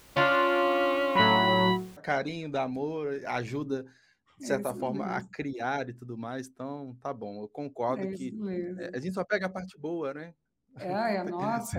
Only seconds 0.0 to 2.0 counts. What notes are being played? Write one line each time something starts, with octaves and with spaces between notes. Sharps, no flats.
C#4 D4 F4
A2 F#3 B5